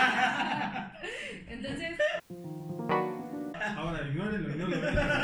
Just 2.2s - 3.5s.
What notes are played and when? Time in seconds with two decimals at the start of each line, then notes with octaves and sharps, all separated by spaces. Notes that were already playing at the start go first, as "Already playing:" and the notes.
2.30 F3
2.44 D#3
2.59 D#3
2.69 F3
2.79 A#3
2.89 D#3 F#3 D4 F#4 B4
3.19 B3
3.33 D4